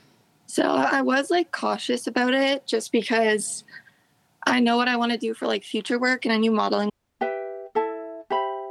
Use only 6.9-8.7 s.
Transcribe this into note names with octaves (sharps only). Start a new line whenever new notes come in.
G4 B4 E5 G5
E4 A4 E5 A5
G4 C5 E5 B5